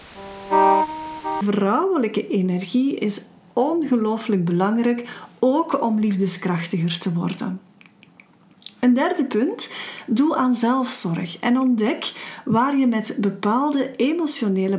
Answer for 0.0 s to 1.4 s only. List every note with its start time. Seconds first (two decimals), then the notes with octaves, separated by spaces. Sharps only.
0.15 G3
0.51 D#4 G4
0.87 D#4
1.23 D#4 G4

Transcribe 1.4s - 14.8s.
vrouwelijke energie is ongelooflijk belangrijk, ook om liefdeskrachtiger te worden. Een derde punt, doe aan zelfzorg en ontdek waar je met bepaalde emotionele